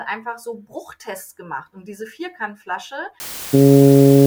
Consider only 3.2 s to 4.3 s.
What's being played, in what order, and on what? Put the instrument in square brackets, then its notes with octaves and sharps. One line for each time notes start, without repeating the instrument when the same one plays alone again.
[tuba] C#3